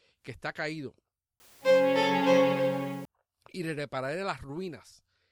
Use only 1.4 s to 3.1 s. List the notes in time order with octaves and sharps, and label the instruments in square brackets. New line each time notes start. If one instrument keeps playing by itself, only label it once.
[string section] C#3 F#3 C#4 [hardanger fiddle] C5
[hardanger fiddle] A4
C5
C5